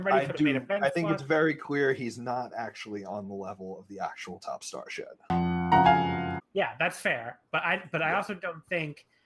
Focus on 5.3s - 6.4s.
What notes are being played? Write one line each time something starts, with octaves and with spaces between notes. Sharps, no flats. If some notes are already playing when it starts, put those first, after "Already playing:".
Already playing: F2 F3 F#5
F#2 C#3 F3 F#5 A#5
F5 G#5